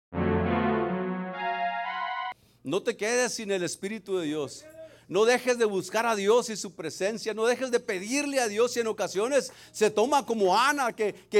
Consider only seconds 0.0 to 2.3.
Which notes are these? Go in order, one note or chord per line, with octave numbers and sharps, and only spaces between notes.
F2 D3 F#3 A3
F3 A3 B3 F4 F#4
F#3
F5 G#5 A#5
F#5 B5 C6